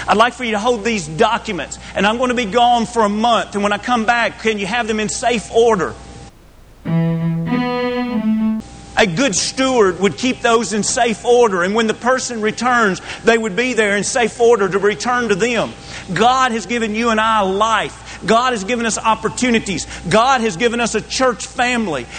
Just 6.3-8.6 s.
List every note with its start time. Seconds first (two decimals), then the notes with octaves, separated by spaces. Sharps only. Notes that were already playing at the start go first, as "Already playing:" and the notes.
6.88 E3
7.47 B3
8.13 A3